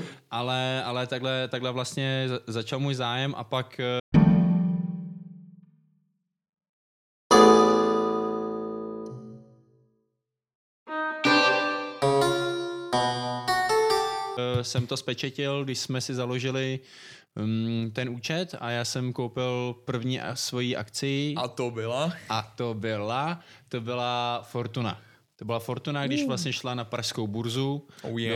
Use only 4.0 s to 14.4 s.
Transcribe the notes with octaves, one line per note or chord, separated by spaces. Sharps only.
D#3 F3 G3 A3
A1 B3 G#4 D5
D#4
D4 G4 B4 C5 G5 A5
C#3
F4
B2
F#4
A4
G4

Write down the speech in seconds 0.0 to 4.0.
Ale, ale takhle, takhle vlastně začal můj zájem a pak